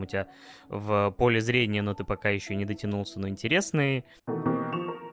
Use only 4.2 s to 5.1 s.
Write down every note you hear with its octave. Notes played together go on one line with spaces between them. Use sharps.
B2 D#3 E3 A3 F#4
B2 E3 A#3 C4 G4
F3 C#6 E7 F7
A#4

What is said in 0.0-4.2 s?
у тебя в поле зрения, но ты пока еще не дотянулся, но интересные.